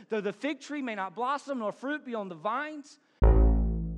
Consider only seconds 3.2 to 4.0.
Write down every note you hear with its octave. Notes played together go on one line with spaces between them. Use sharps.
A1